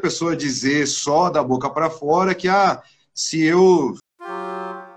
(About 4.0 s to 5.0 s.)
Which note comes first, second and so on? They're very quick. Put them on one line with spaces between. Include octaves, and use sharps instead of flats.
F4 G4 F#3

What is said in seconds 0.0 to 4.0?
a pessoa dizer só da boca para fora que ah, se eu